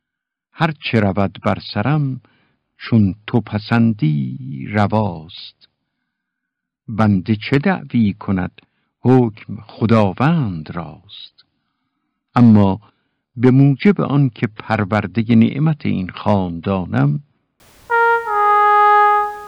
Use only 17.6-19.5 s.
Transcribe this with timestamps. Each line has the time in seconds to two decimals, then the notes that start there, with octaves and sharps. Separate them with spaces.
17.91 A#4
18.27 G#4